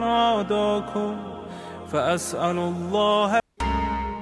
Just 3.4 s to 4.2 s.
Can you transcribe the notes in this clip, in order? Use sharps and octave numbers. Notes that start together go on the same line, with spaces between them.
C2 F#2 G#3 A3 A#4 C7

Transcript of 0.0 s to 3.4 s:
عاداكم فأسأل الله